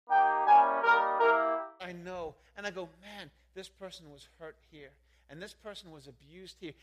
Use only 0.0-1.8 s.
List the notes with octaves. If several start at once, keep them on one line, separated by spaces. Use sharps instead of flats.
A#3 D#4 G4 G5
G3 A#3 C#4 E4 G#5
G3 A#3 D#4 A#4
A#3 E4 G4 A#4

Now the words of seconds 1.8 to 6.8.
I know, and I go, man, this person was hurt here, and this person was abused here.